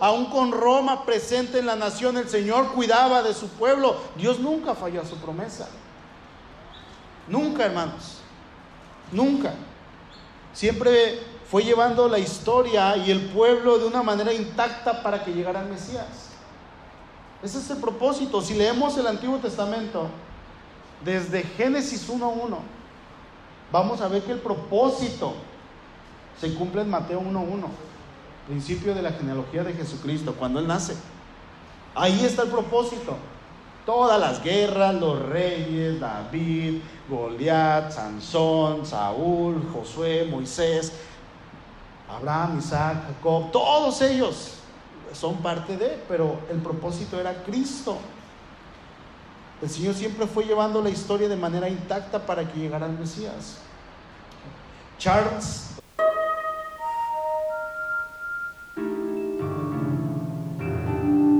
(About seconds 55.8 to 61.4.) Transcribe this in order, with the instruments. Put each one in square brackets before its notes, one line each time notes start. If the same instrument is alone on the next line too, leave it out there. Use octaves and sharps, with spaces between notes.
[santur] D#5
[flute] A#5
D#5
F6
[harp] A3 D#4 E4 G4
E7
E1 G2 D3 C#6 D6
C#3 A3 C#4 E4
D#1 C2 F2 A2 D7 E7
G#1 D4 G5 A5 E6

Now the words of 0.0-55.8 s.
aún con Roma presente en la nación, el Señor cuidaba de su pueblo. Dios nunca falló a su promesa. Nunca, hermanos. Nunca. Siempre fue llevando la historia y el pueblo de una manera intacta para que llegara el Mesías. Ese es el propósito. Si leemos el Antiguo Testamento, desde Génesis 1.1, vamos a ver que el propósito se cumple en Mateo 1.1, principio de la genealogía de Jesucristo, cuando Él nace. Ahí está el propósito. Todas las guerras, los reyes, David, Goliat, Sansón, Saúl, Josué, Moisés, Abraham, Isaac, Jacob, todos ellos son parte de, pero el propósito era Cristo. El Señor siempre fue llevando la historia de manera intacta para que llegara el Mesías. Charles